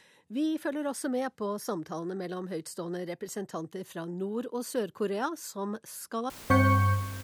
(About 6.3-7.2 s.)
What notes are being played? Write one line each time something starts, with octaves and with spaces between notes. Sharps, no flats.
G2 C4 C#6 G6 C#7